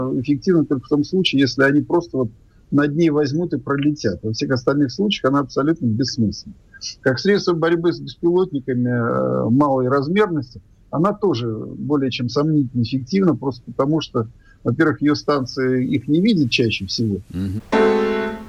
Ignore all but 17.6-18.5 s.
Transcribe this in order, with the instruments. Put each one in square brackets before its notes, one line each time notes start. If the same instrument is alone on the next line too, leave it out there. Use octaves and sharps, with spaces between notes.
[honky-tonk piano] G#3 A3 C4 F#4 A4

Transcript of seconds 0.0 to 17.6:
эффективна только в том случае, если они просто вот над ней возьмут и пролетят. Во всех остальных случаях она абсолютно бессмысленна. Как средство борьбы с беспилотниками э, малой размерности, она тоже более чем сомнительно эффективна, просто потому что, во-первых, ее станции их не видят чаще всего, угу.